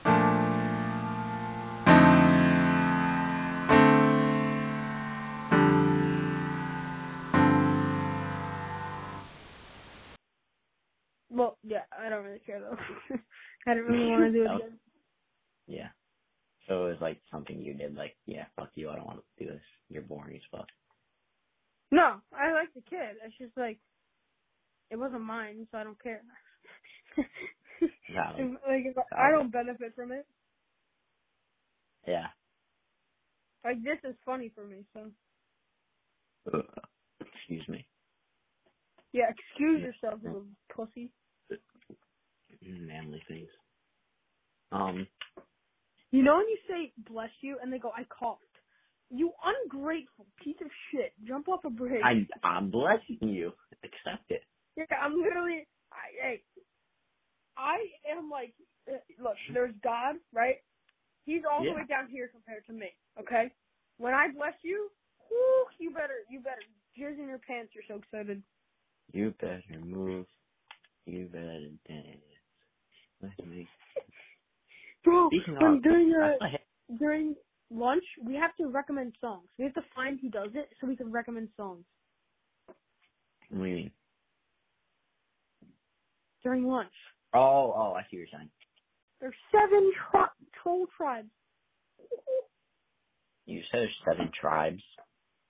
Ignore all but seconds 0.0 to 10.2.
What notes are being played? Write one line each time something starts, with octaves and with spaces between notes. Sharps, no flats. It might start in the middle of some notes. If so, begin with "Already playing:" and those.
A#2 F3 A3 D4
F2 D3 A3 C4 D#4
D3 A3 C4
F2 D3 G3
G2 D3 F3 C4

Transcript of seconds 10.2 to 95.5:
Well, yeah, I don't really care though. I didn't really want to do it Oh. again. Yeah. So it was like something you did, like, yeah, fuck you, I don't want to do this. You're boring as fuck. No, I like the kid. It's just like it wasn't mine, so I don't care. Like if I, I don't benefit from it. Yeah. Like this is funny for me, so Excuse me. Yeah. Excuse Yeah. yourself, little pussy. Manly things. Um, You know when you say "bless you" and they go, "I coughed." You ungrateful piece of shit. Jump off a bridge. I, I'm blessing you. Accept it. yeah, I'm literally. I, hey, I am like, uh, look. There's God, right? He's all the way down here compared to me. Okay. When I bless you, whoo, you better, you better jizz in your pants. You're so excited. You better move. You better dance. Let me. Bro, when during I uh, saw him- during lunch, we have to recommend songs. We have to find who does it so we can recommend songs what do you mean? during lunch. Oh, oh, I see what you're saying. There's seven tri- troll tribes. You said there's seven tribes.